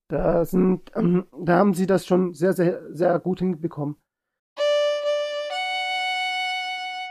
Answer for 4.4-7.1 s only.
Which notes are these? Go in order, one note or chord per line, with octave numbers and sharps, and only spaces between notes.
D5
D5
F#5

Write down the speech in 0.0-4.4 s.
Da sind, ähm, da haben sie das schon sehr, sehr, sehr gut hinbekommen.